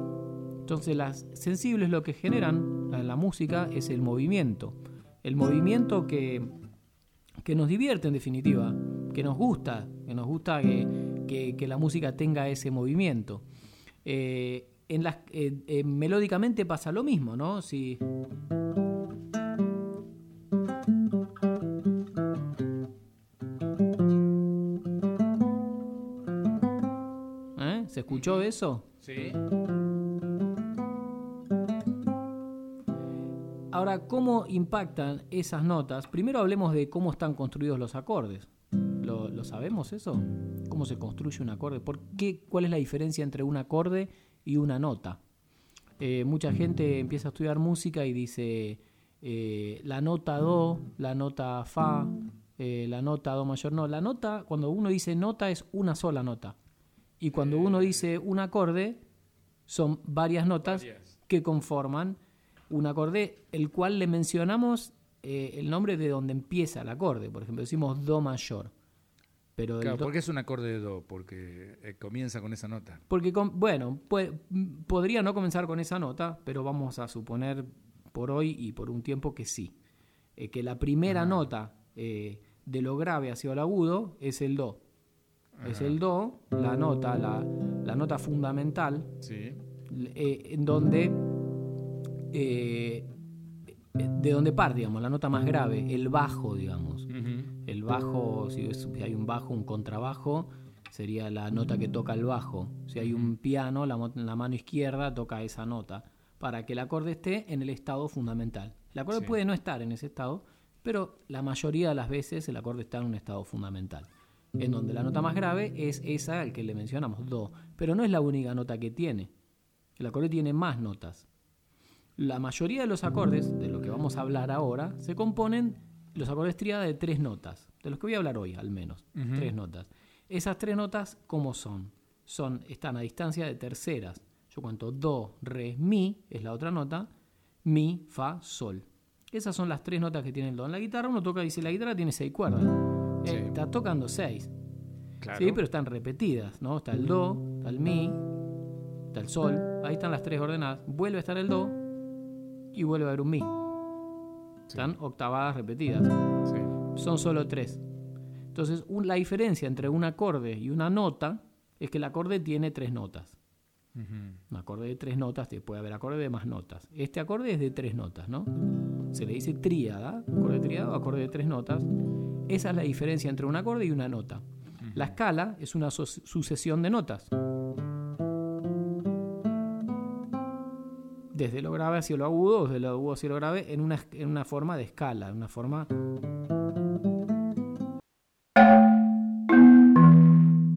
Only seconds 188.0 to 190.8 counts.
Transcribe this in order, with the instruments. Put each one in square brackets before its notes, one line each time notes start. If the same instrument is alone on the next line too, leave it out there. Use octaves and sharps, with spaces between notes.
[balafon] A3 C#5 F#5 G5
B3 E4
E3